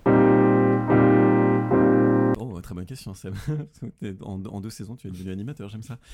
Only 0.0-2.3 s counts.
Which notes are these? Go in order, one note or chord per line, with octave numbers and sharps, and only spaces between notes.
A#2 G3 C4 D#4
A#2 G3 C4 D#4
A#2 G3 C4 D#4